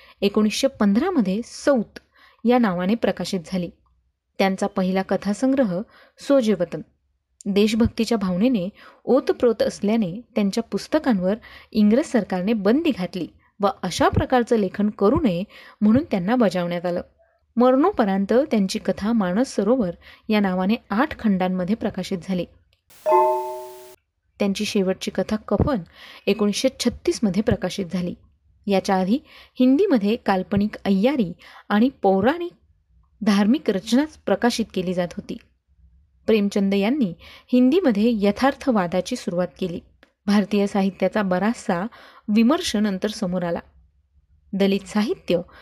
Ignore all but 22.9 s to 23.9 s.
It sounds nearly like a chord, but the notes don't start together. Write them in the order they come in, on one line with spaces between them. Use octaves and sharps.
D#5 A5 F#4